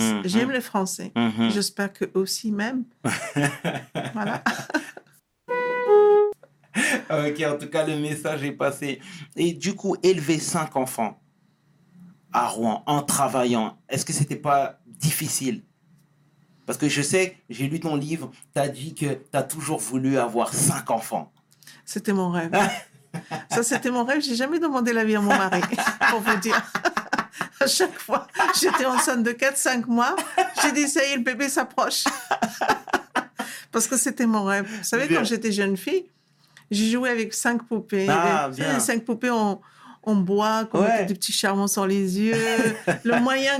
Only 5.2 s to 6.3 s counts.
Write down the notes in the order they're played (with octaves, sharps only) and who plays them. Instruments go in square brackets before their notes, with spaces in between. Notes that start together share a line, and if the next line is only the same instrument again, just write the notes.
[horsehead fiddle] B4
G#4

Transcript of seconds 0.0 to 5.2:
Mhm. j'aime les Français. Mhm. J'espère qu'eux aussi m'aiment. voilà.